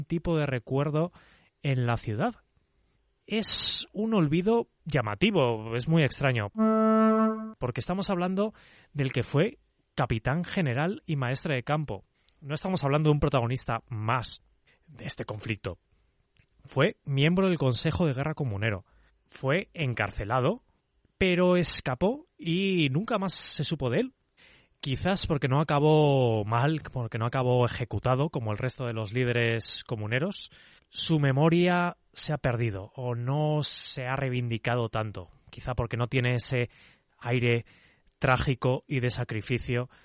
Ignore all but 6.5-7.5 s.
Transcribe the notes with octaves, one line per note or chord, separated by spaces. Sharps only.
A3